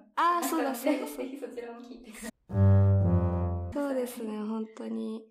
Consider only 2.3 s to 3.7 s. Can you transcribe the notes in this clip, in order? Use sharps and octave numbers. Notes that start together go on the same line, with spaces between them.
G2
F2